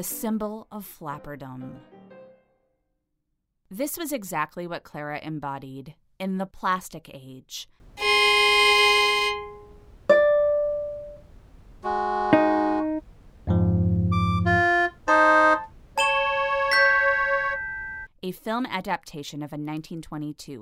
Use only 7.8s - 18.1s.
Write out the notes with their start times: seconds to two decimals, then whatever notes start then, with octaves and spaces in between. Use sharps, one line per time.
8.00 G#4 C6
10.09 D5
11.84 G#3 F#4
12.33 D#4
13.47 F2 G#2 F3
14.12 D6
14.46 F4
15.08 D#4 C5 A5
15.98 C#5 A5 E7 G7
16.72 G6 B6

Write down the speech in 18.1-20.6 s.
a film adaptation of a 1922